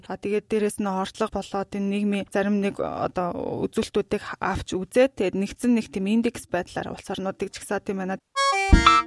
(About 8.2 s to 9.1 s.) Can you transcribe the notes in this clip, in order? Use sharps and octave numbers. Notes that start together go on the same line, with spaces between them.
C#5
G4
A#3 E4
D6 E6